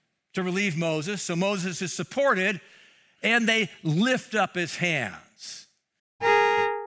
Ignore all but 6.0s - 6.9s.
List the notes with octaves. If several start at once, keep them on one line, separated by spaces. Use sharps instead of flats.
G#4 A#4